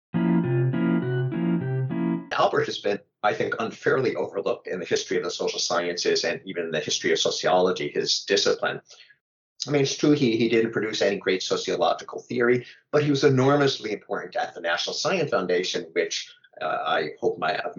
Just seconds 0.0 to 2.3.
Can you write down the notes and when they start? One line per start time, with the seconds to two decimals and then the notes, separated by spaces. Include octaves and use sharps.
0.14 F3 A#3 C#4 E4
0.44 C3 F4
0.73 F3 A#3 C#4 E4
1.02 C3 F#4
1.32 F3 A#3 C#4 E4
1.61 C3 G4
1.90 F3 A#3 C#4 E4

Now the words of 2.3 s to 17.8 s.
Alpert has been, I think, unfairly overlooked in the history of the social sciences and even the history of sociology, his discipline. I mean, it's true he, he didn't produce any great sociological theory, but he was enormously important at the National Science Foundation, which uh, I hope my